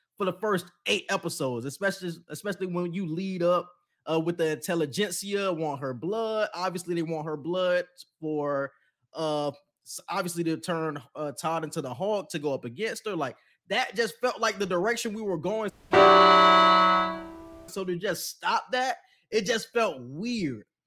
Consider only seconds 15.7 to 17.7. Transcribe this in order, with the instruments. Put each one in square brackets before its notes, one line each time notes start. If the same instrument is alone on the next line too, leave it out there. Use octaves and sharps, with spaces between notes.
[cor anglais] F#3 [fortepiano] D4 G4 [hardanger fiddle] E4 [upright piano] F#4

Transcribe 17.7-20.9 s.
So to just stop that, it just felt weird.